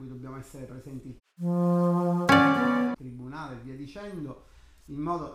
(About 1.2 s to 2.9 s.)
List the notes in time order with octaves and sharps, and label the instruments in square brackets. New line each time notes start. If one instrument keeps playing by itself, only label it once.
[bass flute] F3
[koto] C#4 D5 [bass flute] F#5
[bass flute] B3